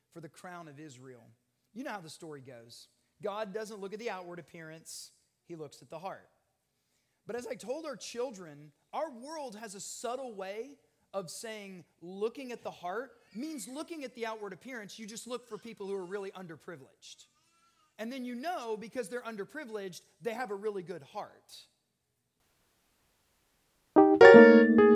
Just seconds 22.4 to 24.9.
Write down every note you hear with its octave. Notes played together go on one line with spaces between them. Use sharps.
D#4 G4
F#4 G4 A#4 C#5 A6
A3 A#3 D#4
G#4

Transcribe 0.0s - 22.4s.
for the crown of Israel. You know how the story goes. God doesn't look at the outward appearance, he looks at the heart. But as I told our children, our world has a subtle way of saying looking at the heart means looking at the outward appearance. You just look for people who are really underprivileged. And then you know because they're underprivileged, they have a really good heart.